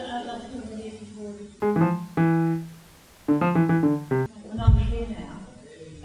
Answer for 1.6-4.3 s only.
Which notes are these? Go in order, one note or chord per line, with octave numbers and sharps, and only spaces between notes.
G#3
E3
F3
E3
D3
F3
E3
E3
D3
C3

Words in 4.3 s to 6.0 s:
and I'm here now.